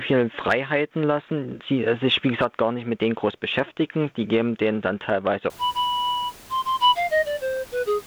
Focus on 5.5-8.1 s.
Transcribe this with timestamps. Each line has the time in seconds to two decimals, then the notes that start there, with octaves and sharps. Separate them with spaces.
5.59 B5
5.74 B5
6.50 C6
6.65 C6
6.80 B5
6.95 F5
7.10 D#5
7.25 D5
7.40 C5
7.71 B4
7.86 G#4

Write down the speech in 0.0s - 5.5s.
viel Freiheiten lassen, sie äh, sich wie gesagt gar nicht mit denen groß beschäftigen, die geben denen dann teilweise